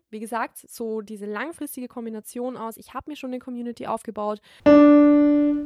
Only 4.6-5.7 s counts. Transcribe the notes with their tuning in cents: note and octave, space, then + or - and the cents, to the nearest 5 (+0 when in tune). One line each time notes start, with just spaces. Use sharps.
D4 -5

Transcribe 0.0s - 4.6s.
wie gesagt, so diese langfristige Kombination aus, ich habe mir schon eine Community aufgebaut